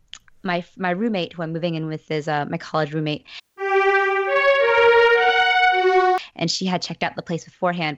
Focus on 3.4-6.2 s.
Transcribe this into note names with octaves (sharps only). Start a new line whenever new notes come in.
G4
C#5
A#4
F#5
F#4